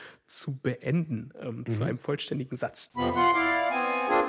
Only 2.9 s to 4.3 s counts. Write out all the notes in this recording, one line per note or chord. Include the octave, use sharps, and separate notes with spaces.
F2 C3 F3 B3 B5
F4 F#5 C6 F#6
E4 D5 F5
B3 C4 G#5
A#3 C4 D4 F4 G#4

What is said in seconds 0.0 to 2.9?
zu beenden, ähm, mhm. zu einem vollständigen Satz.